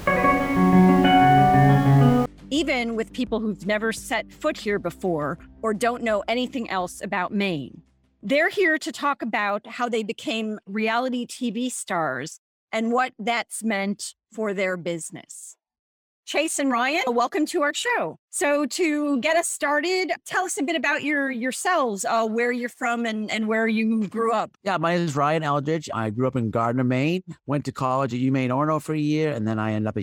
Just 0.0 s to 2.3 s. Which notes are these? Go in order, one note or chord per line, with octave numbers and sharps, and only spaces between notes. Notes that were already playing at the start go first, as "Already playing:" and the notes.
F#3 C#5
B4
C#4 C#5
C#4
F#3
F#3
C#4
C#4 F#5
C#3
G3
C#3
C#4
C#3
B3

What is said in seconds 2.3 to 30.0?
even with people who've never set foot here before or don't know anything else about Maine. They're here to talk about how they became reality TV stars and what that's meant for their business. Chase and Ryan, welcome to our show. So, to get us started, tell us a bit about your yourselves, uh, where you're from, and, and where you grew up. Yeah, my name is Ryan Eldridge. I grew up in Gardiner, Maine. Went to college at UMaine Orono for a year, and then I ended up at